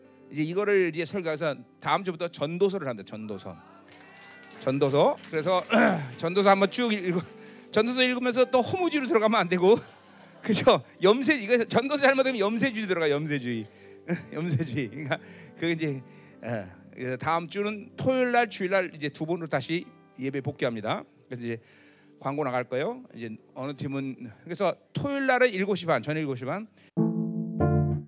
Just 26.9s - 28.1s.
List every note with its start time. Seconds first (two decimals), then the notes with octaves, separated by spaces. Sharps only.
26.97 E3 F3 A3
27.60 F2 D3 A3 F4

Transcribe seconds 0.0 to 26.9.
이제 이거를 이제 설교해서 다음 주부터 전도서를 합니다. 전도서. 전도서. 그래서 전도서 한번 쭉 읽고 전도서 읽으면서 또 허무주의로 들어가면 안 되고 그죠? 염세 이거 전도서 잘못하면 염세주의 들어가 염세주의. 염세주의. 그러니까 그 이제 어, 다음 주는 토요일 날 주일 날 이제 두 번으로 다시 예배 복귀합니다. 그래서 이제 광고 나갈 거예요. 이제 어느 팀은 그래서 토요일 날은 7시 반, 저녁 7시 반.